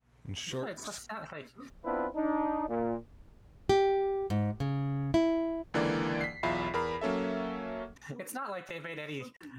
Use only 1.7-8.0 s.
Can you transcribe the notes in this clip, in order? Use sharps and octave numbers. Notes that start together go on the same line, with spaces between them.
B3 C4 D4 E4 F4 B4
D4 D#4
A#2
G4
G#2
C#3
E4
C#2 D3 E3 A#3 D5
B6 C7
B1 E2 F4 E5 B5 C7
E2 A#4 B5
F#3 A#3 C#4 A4 E5